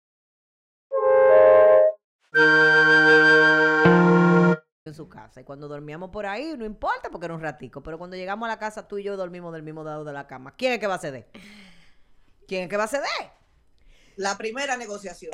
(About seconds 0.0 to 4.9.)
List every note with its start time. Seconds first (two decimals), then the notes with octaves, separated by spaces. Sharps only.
0.94 G#4 A4 C5
1.29 D#5
2.35 D#3 A#4 G6
3.85 F3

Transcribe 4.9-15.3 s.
en su casa, y cuando dormíamos por ahí, no importa porque era un ratico, pero cuando llegamos a la casa, tú y yo dormimos del mismo lado de la cama. ¿Quién es que va a ceder? ¿Quién es que va a ceder? La primera negociación.